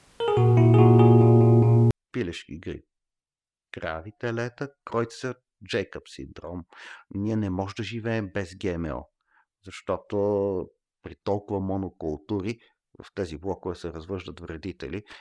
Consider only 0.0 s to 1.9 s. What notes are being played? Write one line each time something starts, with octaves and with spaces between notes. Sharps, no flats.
A#4
G#4
A#2 F#4
A#2 E4
G#4
A#2 F#4
A#2 G#4
A#2
A#2
A#2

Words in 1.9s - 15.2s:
пилешки грип, крави, телета, кройцер, Джейкъб синдром. Ние не можем да живеем без ГМО, защото при толкова монокултури в тези блокове се развъждат вредители